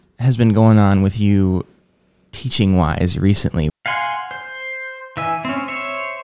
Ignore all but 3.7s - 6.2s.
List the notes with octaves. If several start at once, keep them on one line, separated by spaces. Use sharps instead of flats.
F5 F#5 G#5 C6
C5
E3 E5 G#5
C4 C#4
C5 C#5 E5